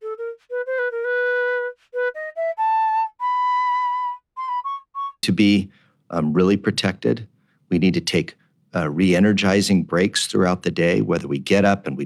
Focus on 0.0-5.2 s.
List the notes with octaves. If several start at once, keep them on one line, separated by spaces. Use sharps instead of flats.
A4
A#4
B4
C5
B4
A#4
B4
B4
D#5
E5
A5
B5
C6
B5
C#6
C#6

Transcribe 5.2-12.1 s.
to be um, really protected. We need to take uh, re energizing breaks throughout the day, whether we get up and we